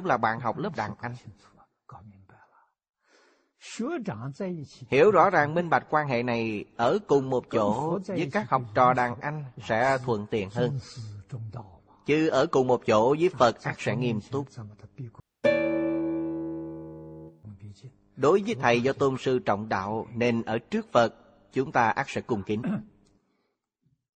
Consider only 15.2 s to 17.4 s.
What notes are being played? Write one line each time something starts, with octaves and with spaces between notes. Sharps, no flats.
D#2 E4 C#5 D5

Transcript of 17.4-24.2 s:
Đối với thầy do tôn sư trọng đạo Nên ở trước Phật, Chúng ta ác sẽ cung kính.